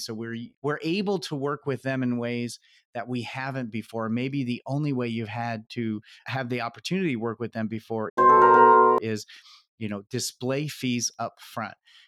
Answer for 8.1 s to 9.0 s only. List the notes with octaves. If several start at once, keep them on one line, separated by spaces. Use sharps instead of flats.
B2 C5
A4
F#3
A#4
B3 A#4
B2